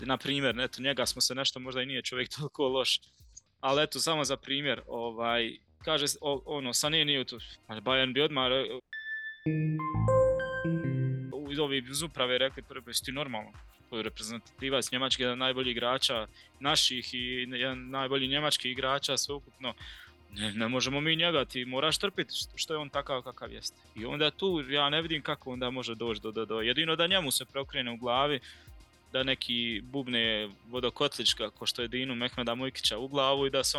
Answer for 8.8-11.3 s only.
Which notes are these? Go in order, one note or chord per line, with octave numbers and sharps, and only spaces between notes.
A6
D#3
C6
A1
C5
G6
E3
C3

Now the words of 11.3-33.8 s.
ovi iz uprave rekli, prvo, ti normalno, reprezentativac Njemačke, jedan najbolji igrača naših i jedan najbolji njemački igrača sveukupno. Ne, ne možemo mi njega, ti moraš trpiti što je on takav kakav jeste. I onda tu ja ne vidim kako onda može doći do, do, do, jedino da njemu se preokrene u glavi da neki bubne vodokotlička ko što je Dinu Mehmeda Mujkića u glavu i da se